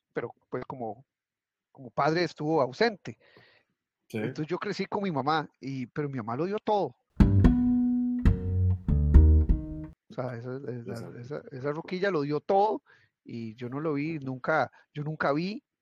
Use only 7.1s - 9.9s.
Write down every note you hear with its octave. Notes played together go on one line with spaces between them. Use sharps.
G2
B3
F#2
D2
D#2
D#3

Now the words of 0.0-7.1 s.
pero pues como, como padre estuvo ausente. Entonces yo crecí con mi mamá, y, pero mi mamá lo dio todo,